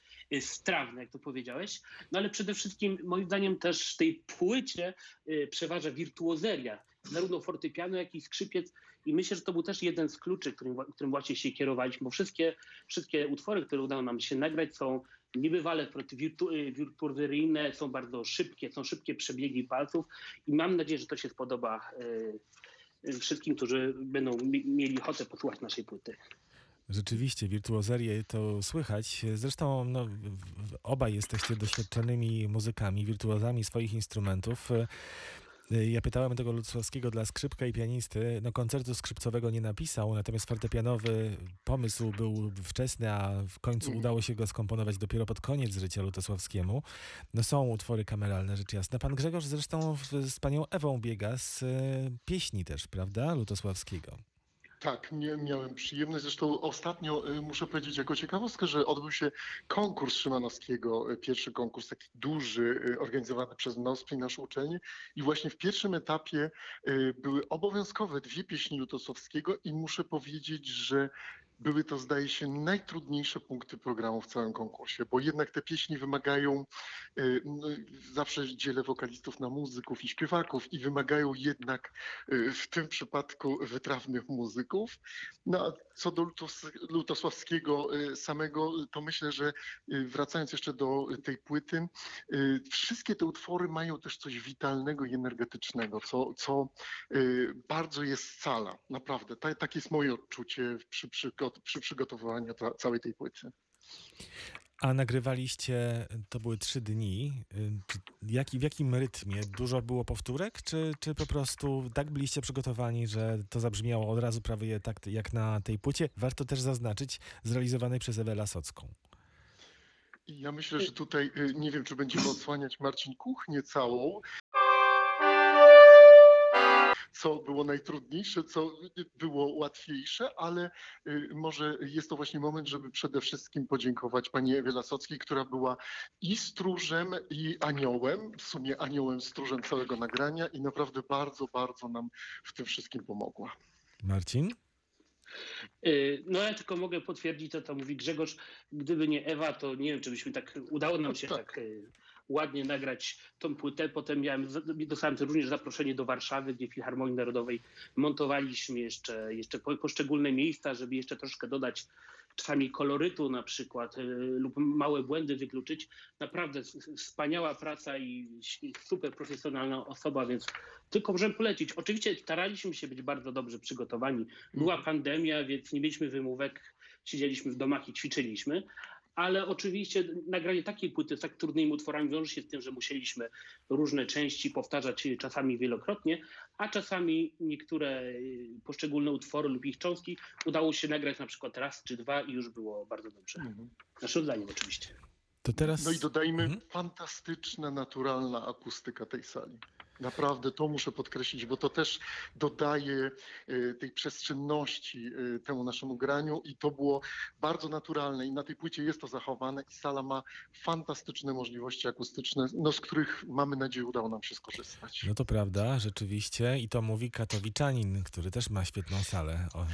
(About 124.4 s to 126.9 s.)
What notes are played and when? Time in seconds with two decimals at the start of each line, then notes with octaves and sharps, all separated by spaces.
124.55 G4 C5 C#5 D6
125.20 D4 G4 D5
125.54 D5
126.53 B3 C#4 D#4 G4 B4 F5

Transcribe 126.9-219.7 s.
co było najtrudniejsze, co było łatwiejsze, ale y, może jest to właśnie moment, żeby przede wszystkim podziękować pani Ewie Lasockiej, która była i stróżem, i aniołem, w sumie aniołem stróżem całego nagrania i naprawdę bardzo, bardzo nam w tym wszystkim pomogła. Marcin? Y, no ja tylko mogę potwierdzić to, co mówi Grzegorz. Gdyby nie Ewa, to nie wiem, czy byśmy tak, udało nam się tak, tak ładnie nagrać tą płytę. Potem miałem, dostałem również zaproszenie do Warszawy, gdzie w Filharmonii Narodowej montowaliśmy jeszcze, jeszcze poszczególne miejsca, żeby jeszcze troszkę dodać czasami kolorytu na przykład y, lub małe błędy wykluczyć. Naprawdę wspaniała praca i super profesjonalna osoba, więc tylko możemy polecić. Oczywiście staraliśmy się być bardzo dobrze przygotowani. Była mhm. pandemia, więc nie mieliśmy wymówek, siedzieliśmy w domach i ćwiczyliśmy, ale oczywiście nagranie takiej płyty z tak trudnymi utworami wiąże się z tym, że musieliśmy różne części powtarzać czasami wielokrotnie, a czasami niektóre y, poszczególne utwory lub ich cząstki udało się nagrać na przykład raz czy dwa i już było bardzo dobrze. Mhm. Naszym zdaniem oczywiście. To teraz... No i dodajmy mhm. fantastyczna, naturalna akustyka tej sali. Naprawdę to muszę podkreślić, bo to też dodaje e, tej przestrzenności e, temu naszemu graniu i to było bardzo naturalne i na tej płycie jest to zachowane i sala ma fantastyczne możliwości akustyczne, no, z których mamy nadzieję udało nam się skorzystać. No to prawda, rzeczywiście i to mówi katowiczanin, który też ma świetną salę